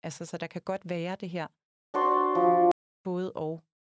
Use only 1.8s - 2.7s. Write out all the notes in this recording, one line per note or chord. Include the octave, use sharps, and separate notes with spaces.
D4 F#4 C5 D5
F3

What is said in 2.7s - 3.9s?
både og.